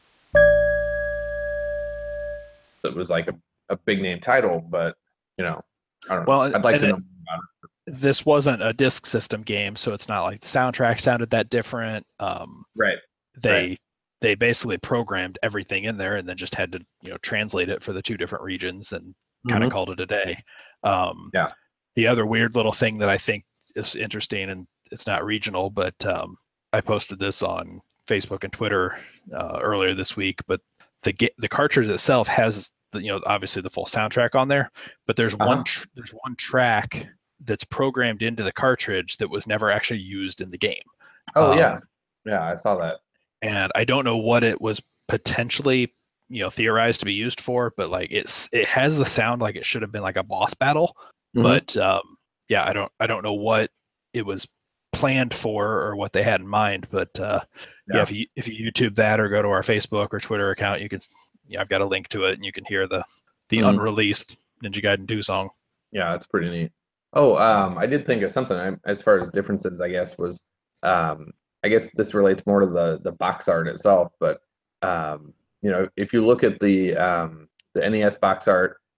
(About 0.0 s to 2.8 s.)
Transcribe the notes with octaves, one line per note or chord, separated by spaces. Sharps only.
A1 D5 G#6